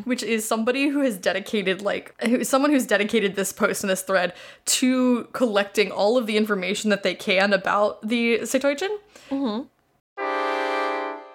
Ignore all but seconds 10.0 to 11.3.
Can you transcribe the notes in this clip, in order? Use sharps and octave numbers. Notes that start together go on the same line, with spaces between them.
D4 E4 G4 G#4 C5